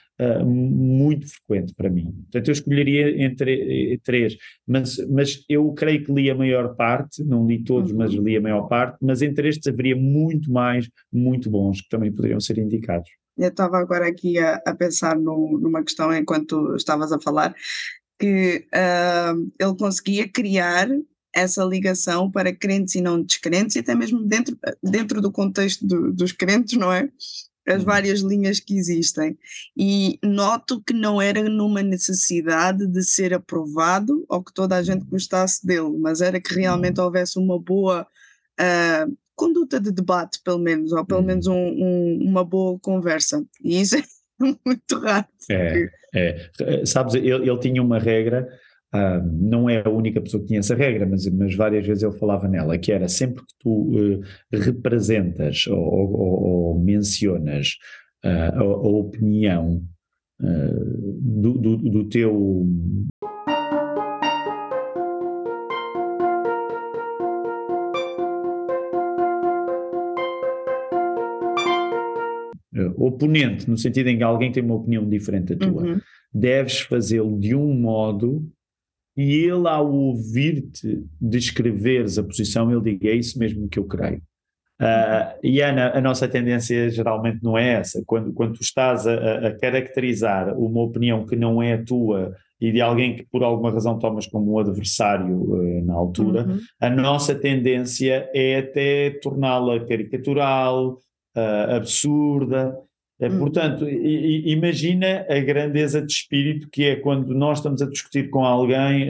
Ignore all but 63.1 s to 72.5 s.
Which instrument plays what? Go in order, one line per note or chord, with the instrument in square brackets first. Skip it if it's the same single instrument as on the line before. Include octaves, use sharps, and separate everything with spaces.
[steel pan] G#4
D4 A#5
D4
G#4
D4 A#5
G#4
C5
F4
F4
A#4
A#4 C6
F4
F4
A#4
A#4
A#4
F4
A#4
F4
C5 D6
F4
F4
C5
F4
F4
F4
C5
F4
C5 C6
C5
C5
F4
A#4
F4
D6
F4 C6
A#4
A#4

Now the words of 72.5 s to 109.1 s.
oponente, no sentido em que alguém tem uma opinião diferente da tua, uhum. deves fazê-lo de um modo e ele, ao ouvir-te descreveres a posição, ele diga: É isso mesmo que eu creio. Uh, e Ana, a nossa tendência geralmente não é essa. Quando, quando tu estás a, a, caracterizar uma opinião que não é a tua e de alguém que por alguma razão tomas como um adversário uh, na altura, uhum. a nossa tendência é até torná-la caricatural, uh, absurda. Portanto, imagina a grandeza de espírito que é quando nós estamos a discutir com alguém,